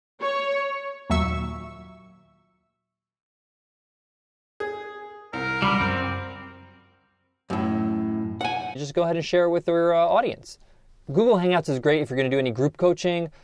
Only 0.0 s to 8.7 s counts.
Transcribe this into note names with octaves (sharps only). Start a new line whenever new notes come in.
C#5
D#2 A#2 F#3 E5 C#6 E6
G#4
C2 A#4
C#2 G3 B5 D6
F#2 C4
F#2 A2
F#5 G#5